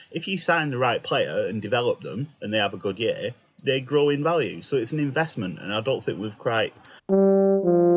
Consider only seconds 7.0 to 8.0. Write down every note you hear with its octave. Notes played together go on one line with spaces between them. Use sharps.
G3
F3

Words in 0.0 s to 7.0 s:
If you sign the right player and develop them, and they have a good year, they grow in value. So it's an investment, and I don't think we've quite